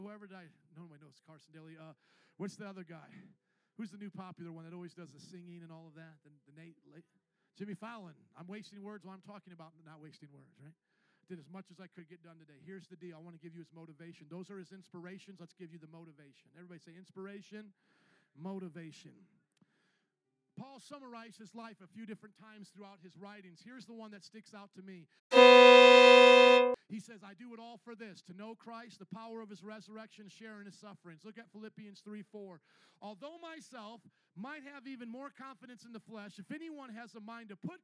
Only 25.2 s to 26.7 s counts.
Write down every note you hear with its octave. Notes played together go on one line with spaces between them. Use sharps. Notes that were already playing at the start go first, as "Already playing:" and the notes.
B3 C5